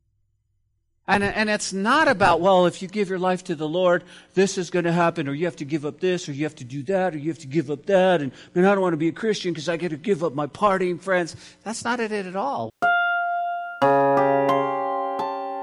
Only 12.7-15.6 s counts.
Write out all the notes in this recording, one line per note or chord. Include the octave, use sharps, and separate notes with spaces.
F5
C#3
G4
C6
A5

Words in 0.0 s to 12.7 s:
And, and it's not about, well, if you give your life to the Lord, this is going to happen, or you have to give up this, or you have to do that, or you have to give up that, and man, I don't want to be a Christian because I get to give up my partying friends. That's not it at all.